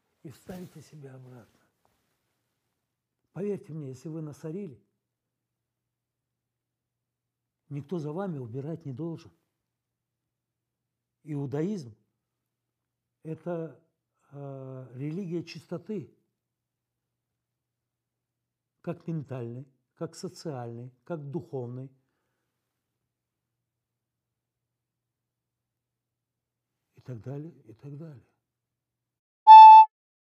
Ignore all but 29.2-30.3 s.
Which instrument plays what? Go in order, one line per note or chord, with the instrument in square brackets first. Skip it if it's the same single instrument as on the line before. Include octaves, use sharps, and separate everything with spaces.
[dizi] A5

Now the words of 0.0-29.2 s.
и вставите себя обратно. Поверьте мне, если вы насорили, никто за вами убирать не должен. Иудаизм– это э, религия чистоты, как ментальной, как социальной, как духовной. И так далее, и так далее.